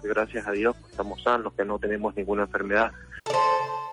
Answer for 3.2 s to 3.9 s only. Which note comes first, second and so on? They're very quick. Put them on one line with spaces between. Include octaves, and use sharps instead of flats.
A4 D5 C5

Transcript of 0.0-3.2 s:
que gracias a Dios pues, estamos sanos, que no tenemos ninguna enfermedad,